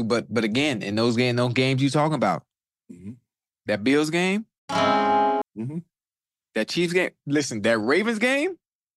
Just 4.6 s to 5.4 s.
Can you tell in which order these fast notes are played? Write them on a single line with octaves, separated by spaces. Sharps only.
C#4 E4 G#3 C4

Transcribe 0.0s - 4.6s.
But but again, in those game, those games you talking about, Mhm. that Bills game,